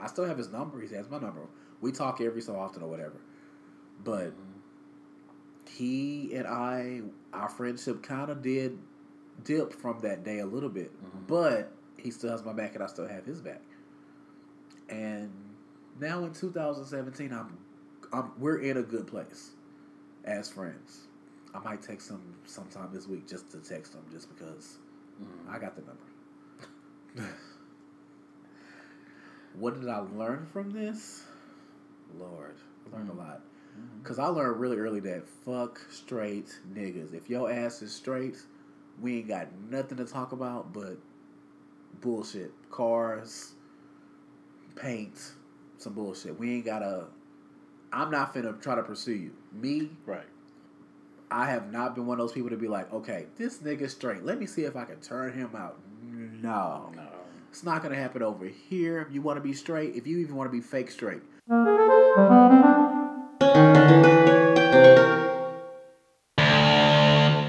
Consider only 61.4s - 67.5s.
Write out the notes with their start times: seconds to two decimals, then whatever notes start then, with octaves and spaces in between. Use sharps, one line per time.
61.50 A#3
61.65 G#4
61.78 A4
61.89 C5
62.17 G3
62.30 B3
62.49 C4
62.63 D4
63.41 C#4
63.55 D#3
63.75 D3
63.88 E3
64.03 B4
64.27 C#5
64.56 G5
64.72 C3
64.84 C#6
64.96 A#4
66.38 D2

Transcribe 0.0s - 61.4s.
I still have his number. He has my number. We talk every so often or whatever. But he and I, our friendship kind of did dip from that day a little bit. Mm-hmm. But he still has my back and I still have his back. And now in 2017, I'm, I'm we're in a good place as friends. I might text him sometime this week just to text him just because mm-hmm. I got the number. what did I learn from this? Lord, I learned a mm-hmm. lot. Mm-hmm. Cause I learned really early that fuck straight niggas. If your ass is straight, we ain't got nothing to talk about but bullshit. Cars, paint, some bullshit. We ain't gotta. I'm not finna try to pursue you. Me, Right. I have not been one of those people to be like, okay, this nigga straight. Let me see if I can turn him out. No, No. it's not gonna happen over here. If you want to be straight, if you even want to be fake straight,